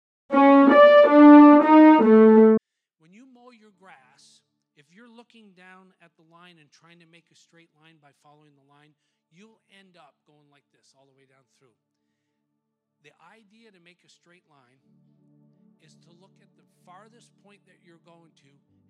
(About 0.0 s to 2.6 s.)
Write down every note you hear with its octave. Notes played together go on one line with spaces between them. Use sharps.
C#4
D5
D4
D#4
A3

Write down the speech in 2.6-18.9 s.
When you mow your grass, if you're looking down at the line and trying to make a straight line by following the line, you'll end up going like this all the way down through. The idea to make a straight line is to look at the farthest point that you're going to